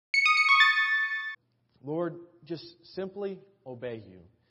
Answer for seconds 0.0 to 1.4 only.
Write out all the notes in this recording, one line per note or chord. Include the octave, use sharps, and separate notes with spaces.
C#7
D#6
C#7
C#6
A6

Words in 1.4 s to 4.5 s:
Lord, just simply obey you